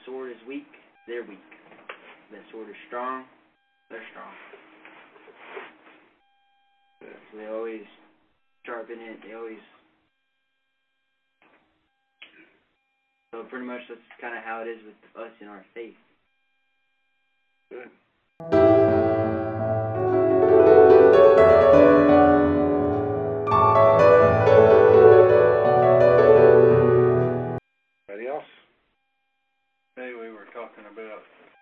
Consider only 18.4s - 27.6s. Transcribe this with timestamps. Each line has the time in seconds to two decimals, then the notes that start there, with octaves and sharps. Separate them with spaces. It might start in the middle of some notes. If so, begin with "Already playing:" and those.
Already playing: E3
18.52 A2 E4 G4
18.88 A2
19.24 A2
19.59 A2
19.95 C#3 F#4
20.13 E4
20.30 F#2 F#4
20.42 A4
20.48 E4 G4
20.59 B4
20.66 C#3 F#4 A4
20.90 G4 B4
21.02 F#2
21.13 A4 C#5
21.37 E2 E5
21.49 D5
21.61 C#5
21.73 D3 B4 D5
22.08 E2 D5 F#5
22.44 E2
22.80 A2
23.15 E3
23.47 D6
23.51 A2 A5 C#6
23.75 C#5 E5
23.87 E3
23.99 B4 D5
24.22 A2
24.40 B4
24.46 A4 C#5
24.58 A2
24.70 G4 B4
24.88 B4
24.93 A2 F#4 A4
25.07 D5
25.11 A4 C#5
25.29 E3 B4 D5
25.64 B2 D5 F#5
25.82 C#5 E5
26.00 E2 B4 D5
26.18 A4 C#5
26.35 B2 G4 B4
26.71 B2
27.08 E3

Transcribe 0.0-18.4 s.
sword is weak, they're weak. If that sword is strong, they're strong. So they always sharpen it. They always. So pretty much that's kind of how it is with us in our faith. Good.